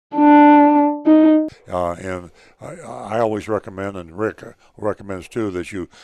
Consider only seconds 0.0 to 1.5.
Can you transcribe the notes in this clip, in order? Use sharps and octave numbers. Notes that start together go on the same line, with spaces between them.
D4
D#4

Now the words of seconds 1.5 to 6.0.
Uh, and I, I always recommend, and Rick recommends too, that you